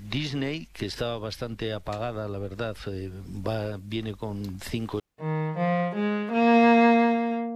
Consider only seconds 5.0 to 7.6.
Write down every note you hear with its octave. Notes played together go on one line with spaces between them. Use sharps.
D#3
F3
G#3
A#3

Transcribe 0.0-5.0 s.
Disney, que estaba bastante apagada, la verdad, eh, va, viene con cinco